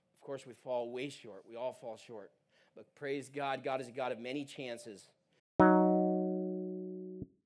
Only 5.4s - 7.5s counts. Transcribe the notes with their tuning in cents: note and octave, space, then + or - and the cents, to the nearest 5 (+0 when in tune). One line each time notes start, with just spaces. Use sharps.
F#3 +0 D#4 +0